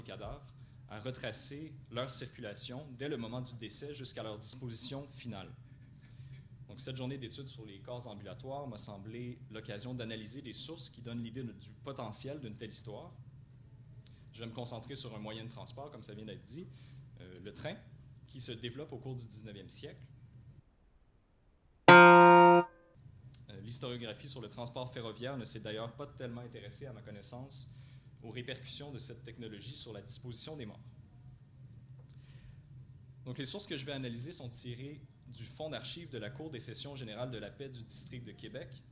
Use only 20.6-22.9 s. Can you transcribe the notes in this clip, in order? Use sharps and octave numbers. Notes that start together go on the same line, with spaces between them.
F3 A#5